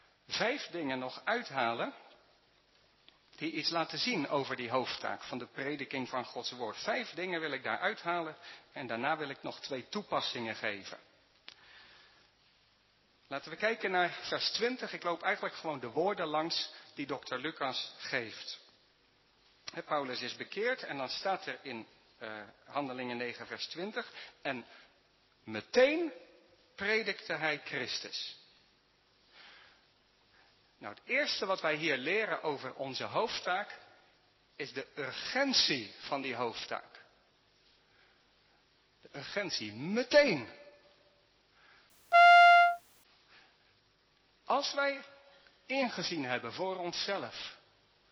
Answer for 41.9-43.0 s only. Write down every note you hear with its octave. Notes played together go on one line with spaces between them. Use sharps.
F5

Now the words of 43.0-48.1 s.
Als wij ingezien hebben voor onszelf